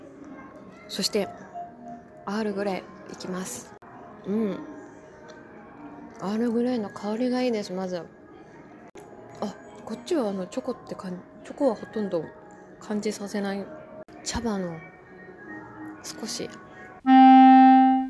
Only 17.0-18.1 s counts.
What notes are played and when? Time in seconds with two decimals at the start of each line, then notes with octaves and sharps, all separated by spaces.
17.07 C4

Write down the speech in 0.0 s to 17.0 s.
そしてアールグレイいきます。うん。アールグレイの香りがいいですまずあこっちはあのチョコってかんチョコはほとんど感じさせない。茶葉の少し